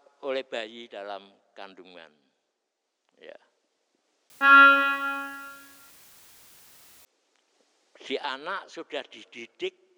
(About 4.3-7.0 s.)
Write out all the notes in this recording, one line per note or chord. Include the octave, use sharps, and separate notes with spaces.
C#4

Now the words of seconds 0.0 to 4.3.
oleh bayi dalam kandungan. Ya.